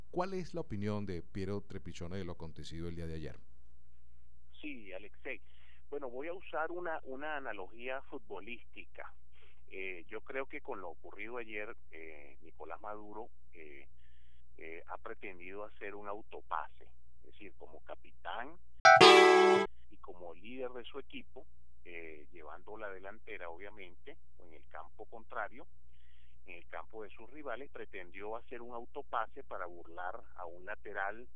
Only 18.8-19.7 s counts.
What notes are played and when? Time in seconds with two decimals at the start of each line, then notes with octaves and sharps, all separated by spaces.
18.85 E5 F#5 G5
19.01 G3 E4 F#4 A4